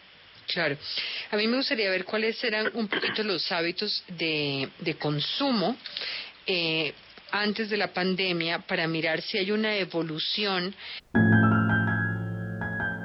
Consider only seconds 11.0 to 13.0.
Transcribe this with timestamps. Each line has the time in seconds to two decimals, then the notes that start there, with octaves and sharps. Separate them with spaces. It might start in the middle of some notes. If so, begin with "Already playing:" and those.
11.14 A1 A2 F3 G#6
11.32 G6
11.43 E6
11.51 F6
11.69 G6
11.87 G#6
12.61 G#6
12.80 G6